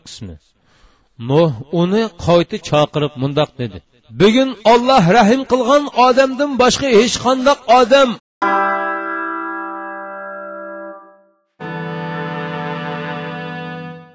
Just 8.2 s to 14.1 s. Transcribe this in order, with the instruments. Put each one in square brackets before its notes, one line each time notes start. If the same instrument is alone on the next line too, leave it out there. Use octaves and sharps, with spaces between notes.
[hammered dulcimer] G3 E4
[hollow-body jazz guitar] E2 G2 E3 [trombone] D3 [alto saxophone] B3 [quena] A4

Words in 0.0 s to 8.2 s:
qismi. Nuh uni qayta chaqirib mundoq dedi. Bugun olloh rahim qilgan odamdan boshqa hech qandoq odam